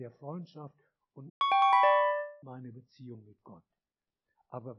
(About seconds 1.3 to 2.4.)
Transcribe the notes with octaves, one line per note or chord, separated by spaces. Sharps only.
C#6
G5
C#6
B5
D5